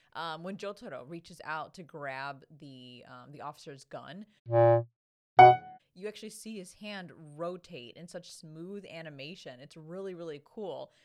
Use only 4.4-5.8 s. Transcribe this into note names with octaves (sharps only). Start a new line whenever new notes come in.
A#2
B2 F#5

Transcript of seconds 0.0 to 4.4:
Um, when Jotaro reaches out to grab the um, the officer's gun,